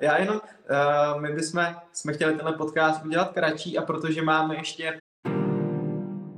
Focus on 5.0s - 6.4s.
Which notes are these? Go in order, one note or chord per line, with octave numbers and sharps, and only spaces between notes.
B2 D3 D#3 F3 G3 A#3